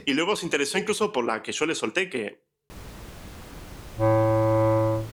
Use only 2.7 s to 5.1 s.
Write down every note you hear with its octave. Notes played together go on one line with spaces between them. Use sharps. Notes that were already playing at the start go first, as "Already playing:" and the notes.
A2